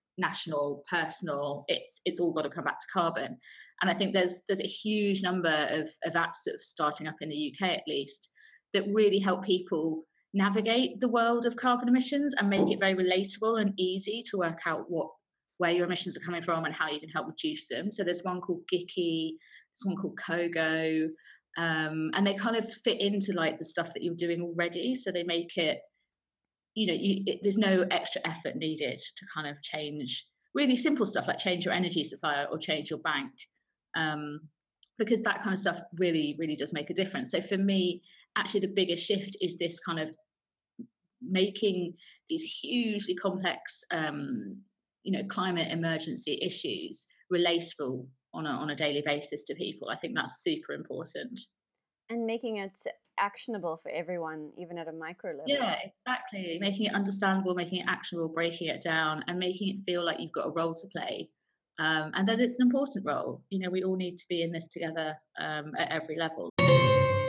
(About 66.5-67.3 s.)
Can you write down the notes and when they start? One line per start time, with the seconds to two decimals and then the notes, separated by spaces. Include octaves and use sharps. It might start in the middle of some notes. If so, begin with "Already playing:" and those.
66.58 C#5
66.62 C3
66.68 C#3 C5
66.77 C3
66.87 G#2
66.95 G2